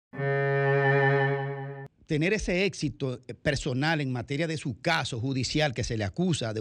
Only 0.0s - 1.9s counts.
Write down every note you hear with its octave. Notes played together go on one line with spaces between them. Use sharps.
C#3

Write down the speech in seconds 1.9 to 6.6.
tener ese éxito personal en materia de su caso judicial que se le acusa de